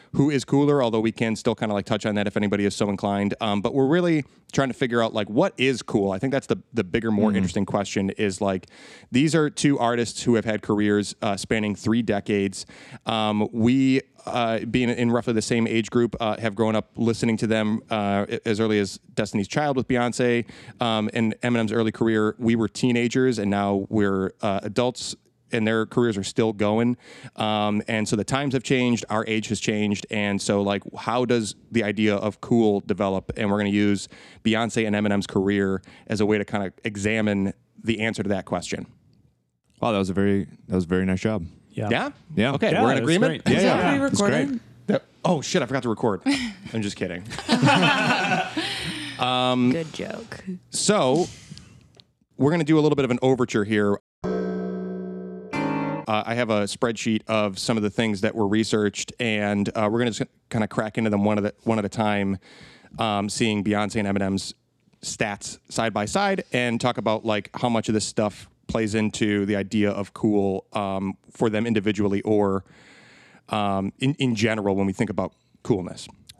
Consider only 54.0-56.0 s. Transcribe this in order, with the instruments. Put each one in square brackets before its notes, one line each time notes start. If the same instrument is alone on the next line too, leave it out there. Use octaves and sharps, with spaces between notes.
[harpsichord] B1 G2 [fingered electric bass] F#3
[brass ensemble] G#2 C#4 [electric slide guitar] D#3 D4 [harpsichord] F4 F5 C6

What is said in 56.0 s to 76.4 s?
Uh, I have a spreadsheet of some of the things that were researched, and uh, we're going to kind of crack into them one at a, one at a time, um, seeing Beyonce and Eminem's stats side by side, and talk about like how much of this stuff plays into the idea of cool um, for them individually or um, in in general when we think about coolness.